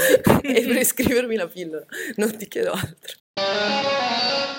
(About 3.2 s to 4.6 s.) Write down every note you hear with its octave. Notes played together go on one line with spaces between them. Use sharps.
G3
G#3
C#4
C#4
B3
A#3
B3
C#4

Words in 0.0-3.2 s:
e prescrivermi la pillola, non ti chiedo altro.